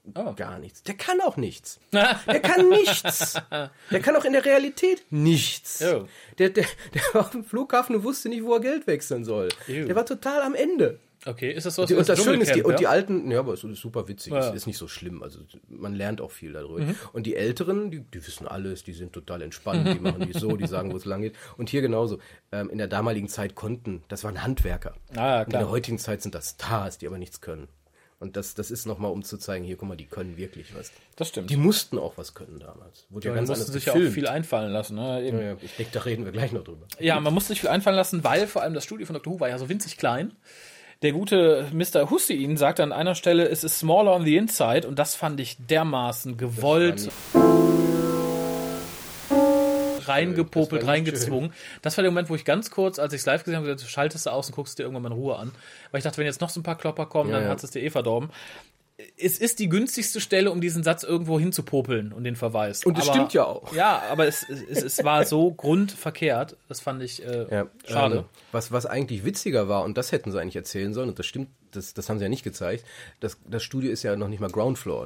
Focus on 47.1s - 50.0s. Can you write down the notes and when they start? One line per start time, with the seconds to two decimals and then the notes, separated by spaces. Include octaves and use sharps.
47.34 E3 A3 C4 E4 F4
49.30 C#4 D4